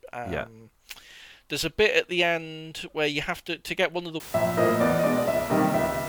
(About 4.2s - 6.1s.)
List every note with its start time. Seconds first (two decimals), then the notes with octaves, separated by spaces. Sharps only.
4.34 A#1 E5
4.57 A2 F3 A#3 D#5
4.80 E2 D5
4.99 D#5
5.04 B2 G#3 D5
5.27 C#2 E5
5.50 C3 D#3 G3 A#3 D#5
5.74 C#2 E5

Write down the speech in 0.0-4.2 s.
um, Yeah. There's a bit at the end where you have to to get one of the